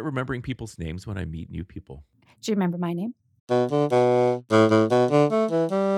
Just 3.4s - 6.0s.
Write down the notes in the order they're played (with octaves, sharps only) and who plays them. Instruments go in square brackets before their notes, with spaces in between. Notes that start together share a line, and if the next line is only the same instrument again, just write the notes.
[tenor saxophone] B2
D3
B2
A2
A2
B2
D3
A3
E3
G3